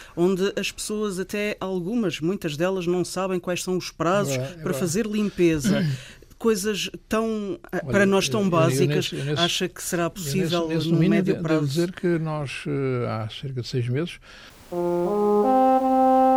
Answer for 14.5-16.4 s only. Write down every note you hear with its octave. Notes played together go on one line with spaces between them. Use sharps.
F3
G#3
C4
C4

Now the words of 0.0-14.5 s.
onde as pessoas, até algumas, muitas delas, não sabem quais são os prazos é, é para fazer limpeza, coisas tão Olha, para nós tão básicas, nesse, acha que será possível nesse, nesse no médio prazo? Devo dizer que nós, eh, há cerca de seis meses,